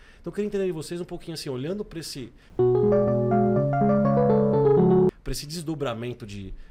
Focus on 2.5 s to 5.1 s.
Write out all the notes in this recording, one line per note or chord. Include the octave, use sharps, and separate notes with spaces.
B2 F#4
G#4
G#3
D5
B2 D5
G#3 F5
C#3 D5
F5
G#3
D5
C#3 C#5
B4
G#3 A4
C#3 A4
G#4
F3 G#3 F#4
F#4